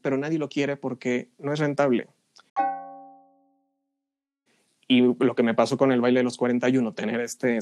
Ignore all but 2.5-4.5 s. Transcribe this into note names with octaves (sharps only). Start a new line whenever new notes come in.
C#4 C#5 F5 G5 C#6